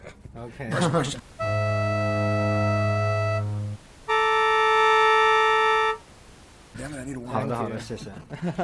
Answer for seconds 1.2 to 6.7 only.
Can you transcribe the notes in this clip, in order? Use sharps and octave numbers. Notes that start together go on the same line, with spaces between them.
G#2 E5
A4 A#5 D6